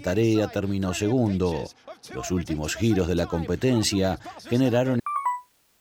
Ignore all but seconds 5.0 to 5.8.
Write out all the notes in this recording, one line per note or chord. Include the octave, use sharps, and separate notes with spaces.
D6
C#6
B5